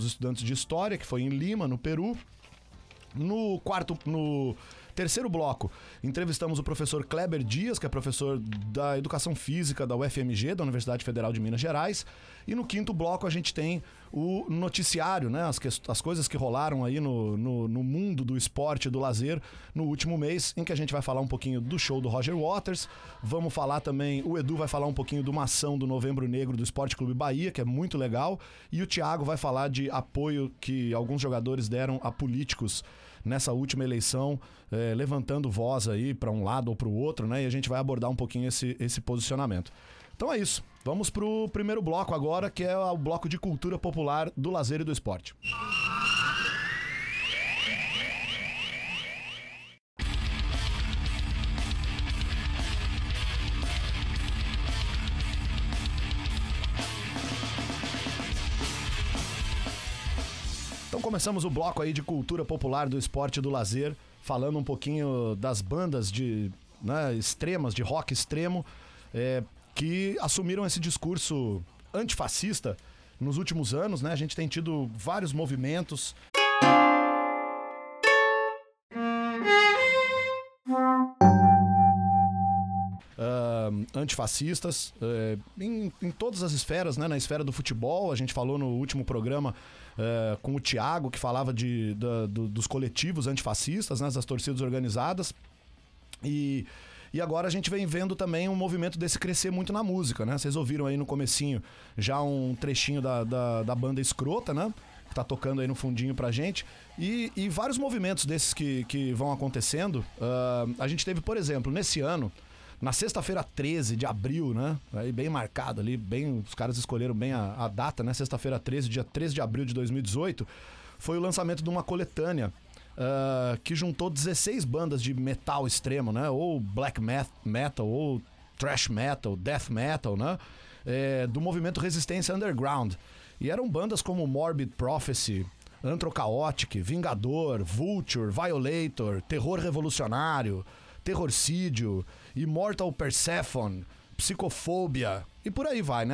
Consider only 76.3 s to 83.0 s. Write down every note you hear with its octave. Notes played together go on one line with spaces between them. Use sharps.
G#4 C#5
C4 D4 F4
A4 C#5
A#3
G#4
C5
C4
G2 F#3 G5